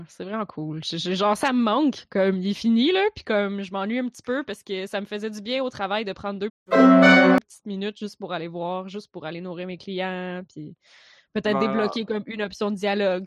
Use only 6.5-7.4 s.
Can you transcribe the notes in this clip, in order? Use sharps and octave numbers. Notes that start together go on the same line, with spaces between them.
F#3 C5 E5
C4
D5 F#5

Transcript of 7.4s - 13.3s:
petites minutes juste pour aller voir, juste pour aller nourrir mes clients, puis peut-être Voilà. débloquer comme une option de dialogue,